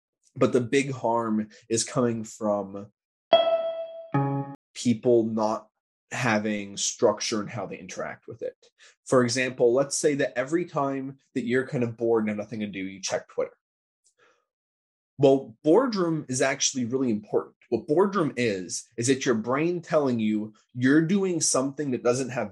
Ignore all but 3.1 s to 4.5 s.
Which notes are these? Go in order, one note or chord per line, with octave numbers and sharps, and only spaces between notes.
E5
C#3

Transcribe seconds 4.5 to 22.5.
people not having structure and how they interact with it. For example, let's say that every time that you're kind of bored and have nothing to do, you check Twitter. Well, boredom is actually really important. What boredom is, is it your brain telling you you're doing something that doesn't have